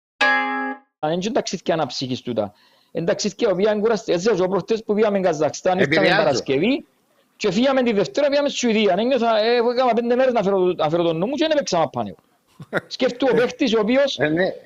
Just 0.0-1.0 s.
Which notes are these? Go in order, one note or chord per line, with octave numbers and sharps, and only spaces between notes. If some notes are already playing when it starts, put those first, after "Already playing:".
C4 G#4 D5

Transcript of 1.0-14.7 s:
Δεν είναι ταξίδια να ψύχεις τούτα. Είναι ταξίδια που είναι κουραστικά. Έτσι, εγώ προχτές που πήγαμε Καζακστάν, ήρθαμε Επηρεάζω. Παρασκευή και φύγαμε τη Δευτέρα, πήγαμε στη Σουηδία. Δεν νιώθα, ε, εγώ έκανα πέντε μέρες να φέρω, να φέρω τον νου μου και δεν έπαιξα να πάνε. Σκέφτου ο παίχτης ο οποίος Ε, ναι,